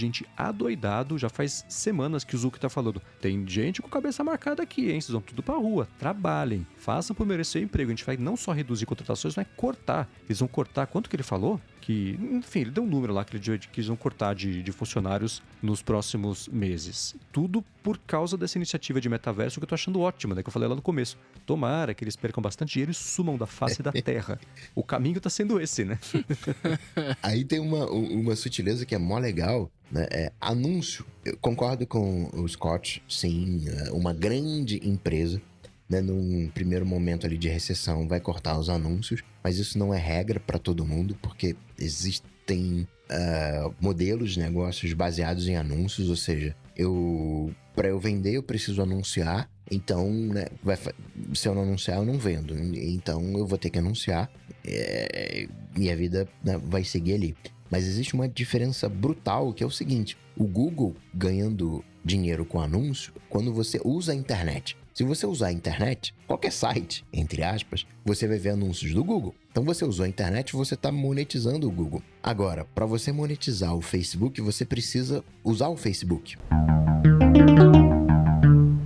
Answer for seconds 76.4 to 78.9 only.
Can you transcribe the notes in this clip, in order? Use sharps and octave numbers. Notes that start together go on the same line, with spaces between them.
D#2
D#2
D#2
D#3
D#2 C4
D4
D#3
D4
D#3 F#4
D#2 D#4
D#2
D#2
D#2
D3